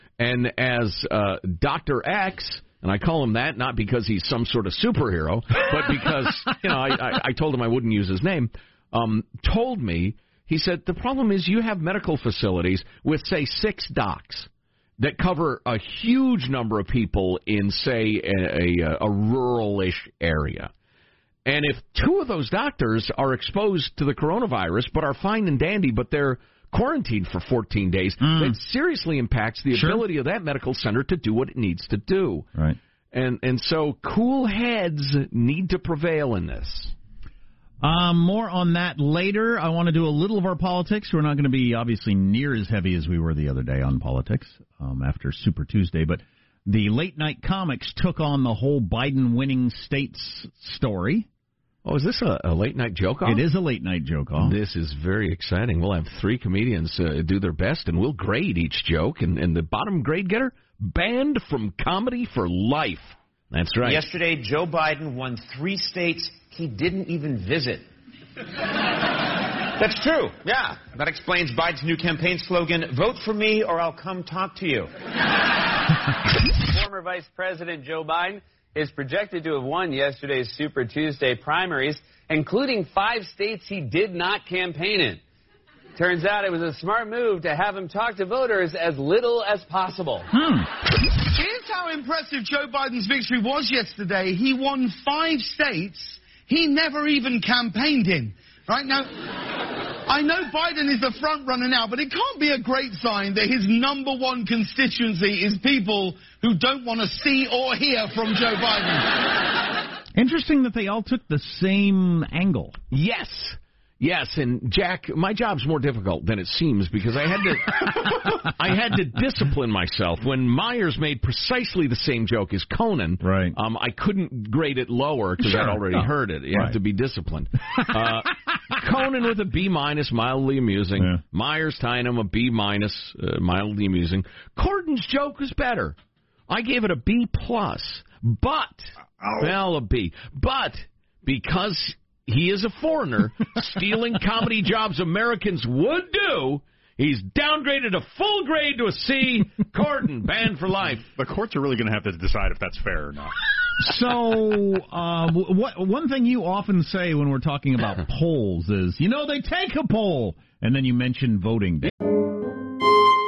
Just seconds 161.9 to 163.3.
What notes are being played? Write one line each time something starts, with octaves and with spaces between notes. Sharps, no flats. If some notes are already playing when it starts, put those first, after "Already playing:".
G#3 D4
C4
G#4 C6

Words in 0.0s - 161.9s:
And as uh, Dr. X, and I call him that not because he's some sort of superhero, but because, you know, I, I, I told him I wouldn't use his name, um, told me, he said, the problem is you have medical facilities with, say, six docs that cover a huge number of people in, say, a, a, a rural-ish area. And if two of those doctors are exposed to the coronavirus but are fine and dandy, but they're quarantined for 14 days, that seriously impacts the Sure. ability of that medical center to do what it needs to do. Right. And and so cool heads need to prevail in this. Um, more on that later. I want to do a little of our politics. We're not going to be obviously near as heavy as we were the other day on politics um, after Super Tuesday, but the late night comics took on the whole Biden winning states story. Oh, is this a, a late night joke off? It is a late night joke off. This is very exciting. We'll have three comedians uh, do their best, and we'll grade each joke. And, and the bottom grade getter banned from comedy for life. That's right. Yesterday, Joe Biden won three states he didn't even visit. That's true. Yeah. That explains Biden's new campaign slogan vote for me or I'll come talk to you. Former Vice President Joe Biden is projected to have won yesterday's Super Tuesday primaries, including five states he did not campaign in. Turns out it was a smart move to have him talk to voters as little as possible. Hmm. Here's how impressive Joe Biden's victory was yesterday. He won five states he never even campaigned in. Right now, I know Biden is the front runner now, but it can't be a great sign that his number one constituency is people who don't want to see or hear from Joe Biden. Interesting that they all took the same angle. Yes. Yes, and Jack, my job's more difficult than it seems because I had to I had to discipline myself when Meyers made precisely the same joke as Conan. Right. Um, I couldn't grade it lower because Sure. I'd already No. heard it. You Right. have to be disciplined. Uh, Conan with a B minus, mildly amusing. Yeah. Meyers tying him a B minus, uh, mildly amusing. Corden's joke was better. I gave it a B plus, but well, a B, but because he is a foreigner stealing comedy jobs Americans would do, He's downgraded a full grade to a C. Corden banned for life. The courts are really going to have to decide if that's fair or not. So, uh, what one thing you often say when we're talking about polls is, you know, they take a poll, and then you mention voting day.